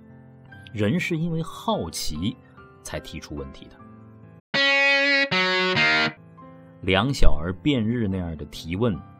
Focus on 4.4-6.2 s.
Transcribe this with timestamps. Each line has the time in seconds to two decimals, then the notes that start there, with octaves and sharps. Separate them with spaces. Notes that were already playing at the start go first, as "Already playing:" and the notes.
4.55 C#4
5.32 F#3
5.76 D#3 A#3